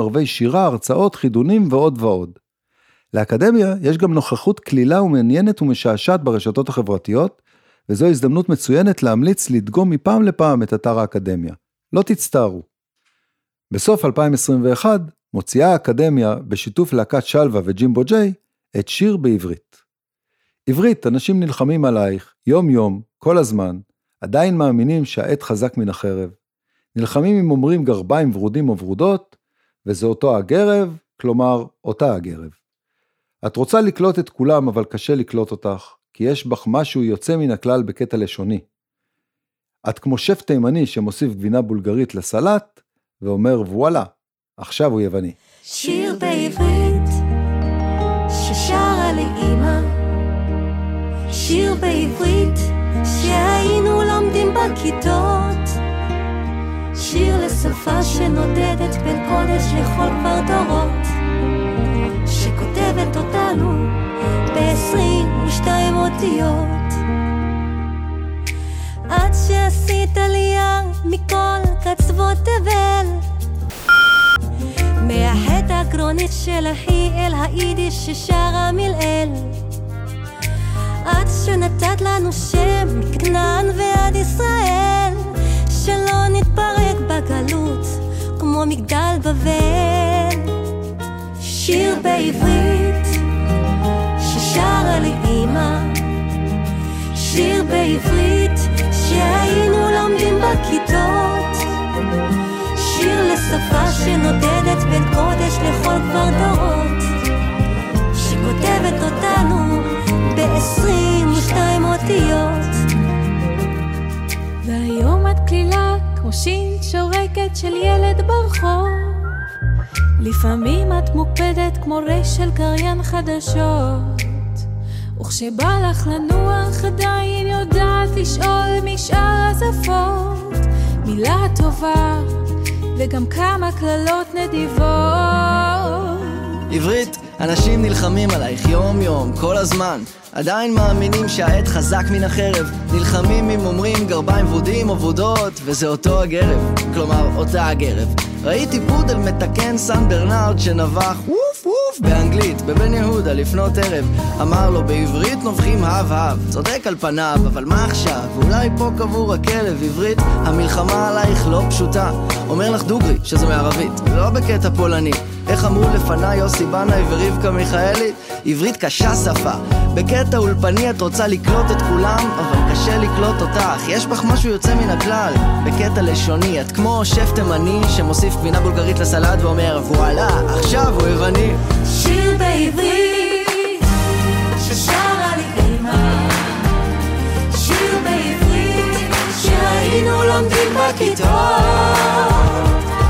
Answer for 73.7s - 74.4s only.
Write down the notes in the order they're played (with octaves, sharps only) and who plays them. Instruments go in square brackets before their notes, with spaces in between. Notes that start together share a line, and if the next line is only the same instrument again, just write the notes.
[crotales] F6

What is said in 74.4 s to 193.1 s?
מהחטא הגרונית של אחי אל היידיש ששרה מלעיל. עד שנתת לנו שם מכנען ועד ישראל שלא נתפרק בגלות כמו מגדל בבל. שיר בעברית ששרה לי אמא שיר בעברית שהיינו לומדים בכיתות. שיר לשפה שנודדת בין קודש לכל כבר דורות. שכותבת אותנו ב-22 אותיות. והיום את קלילה כמו שין שורקת של ילד ברחוב. לפעמים את מוקפדת כמו רש של קריין חדשות וכשבא לך לנוח עדיין יודעת לשאול משאר השפות מילה טובה וגם כמה קללות נדיבות עברית, אנשים נלחמים עלייך יום-יום, כל הזמן. עדיין מאמינים שהעט חזק מן החרב. נלחמים אם אומרים גרביים ורודים או ורודות, וזה אותו הגרב. כלומר, אותה הגרב. ראיתי פודל מתקן סן ברנרד שנבח ווף ווף באנגלית, בבן יהודה לפנות ערב. אמר לו בעברית נובחים הב הב. צודק על פניו, אבל מה עכשיו? ואולי פה קבור הכלב עברית, המלחמה עלייך לא פשוטה. אומר לך דוגרי, שזה מערבית, לא בקטע פולני. איך אמרו לפניי יוסי בנאי ורבקה מיכאלי? עברית קשה שפה. בקטע אולפני את רוצה לקלוט את כולם, אבל קשה לקלוט אותך. יש בך משהו יוצא מן הכלל. בקטע לשוני, את כמו שף תימני שמוסיף גבינה בולגרית לסלט ואומר וואלה, עכשיו הוא יווני. שיר בעברית ששרה לי אימא שיר בעברית שהיינו לומדים בכיתות